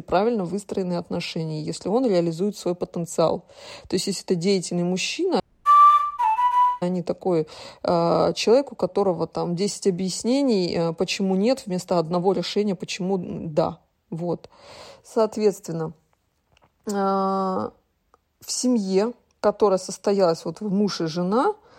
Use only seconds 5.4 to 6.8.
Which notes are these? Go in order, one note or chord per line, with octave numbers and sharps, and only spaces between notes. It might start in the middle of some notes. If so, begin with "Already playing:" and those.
D6
B5
A5
B5
B5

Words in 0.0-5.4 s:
правильно выстроены отношения, если он реализует свой потенциал. То есть если это деятельный мужчина,